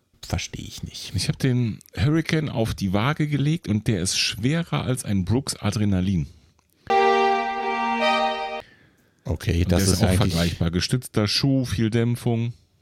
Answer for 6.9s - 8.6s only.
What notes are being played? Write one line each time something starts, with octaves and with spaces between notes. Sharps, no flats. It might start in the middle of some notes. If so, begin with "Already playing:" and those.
Already playing: A#3 G4
A#3 G4
D#5 G5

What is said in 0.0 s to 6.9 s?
verstehe ich nicht. Ich habe den Hurricane auf die Waage gelegt und der ist schwerer als ein Brooks Adrenalin.